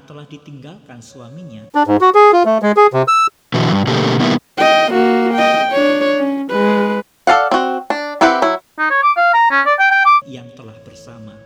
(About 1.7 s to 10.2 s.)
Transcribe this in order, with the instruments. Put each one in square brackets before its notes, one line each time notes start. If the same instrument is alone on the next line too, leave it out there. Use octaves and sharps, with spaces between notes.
[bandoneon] D4
G#2
F#4
G#4
F4
A3
G#3
G#4
C3
E6
[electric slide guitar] B2 D3 E3 F#3
G2
B2 D3 A3 A#3 G4
B2 D#3 G3 A#3 B3 E4
[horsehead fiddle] D#5 G5
A#3 F#4
D#5 G5
D4 C#5
C#4
G#3 B4
[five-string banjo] A4 D5 F5 F#5
C4 F#4
D4
C4 E4 G4 B4 F#5
F#3 E4
[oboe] D#4
C#5
D6
F5
A#5
C#4
D5
G5
G5
D6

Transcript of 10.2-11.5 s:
yang telah bersama